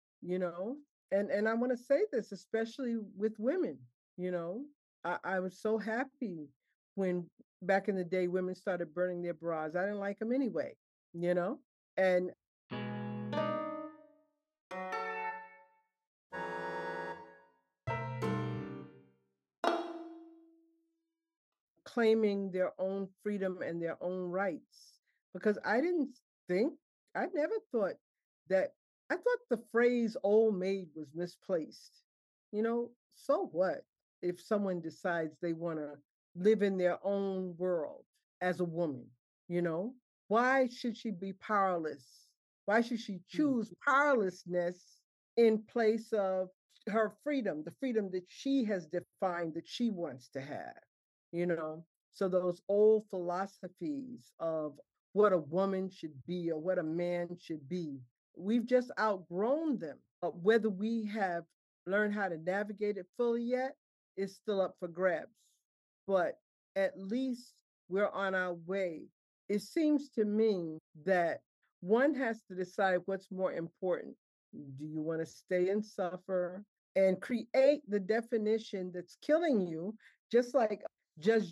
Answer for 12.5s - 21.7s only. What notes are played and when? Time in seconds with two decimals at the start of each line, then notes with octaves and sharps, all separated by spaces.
12.72 B2 G#3
13.33 D4 D#4
14.71 F#3
14.92 A4
16.33 F2 E3 F#3 B4 C#5 A#5
17.87 B2 A3 A#4 C5 E5
18.22 B1 G3 A4 A#4 C6
18.55 C3 C#4
19.64 E4 F4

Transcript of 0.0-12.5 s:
you know and and i want to say this especially with women you know I, I was so happy when back in the day women started burning their bras. I didn't like them anyway, you know, and